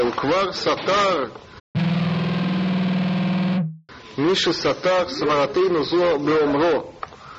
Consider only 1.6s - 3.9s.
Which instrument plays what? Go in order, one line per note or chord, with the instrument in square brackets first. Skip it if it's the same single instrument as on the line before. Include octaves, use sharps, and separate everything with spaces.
[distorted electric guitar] E3 F#3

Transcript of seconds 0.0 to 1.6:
Квар сатар,